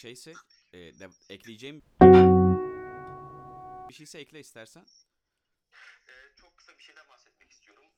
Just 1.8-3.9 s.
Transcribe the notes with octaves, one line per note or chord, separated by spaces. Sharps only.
F#2 F#3 C4 F#4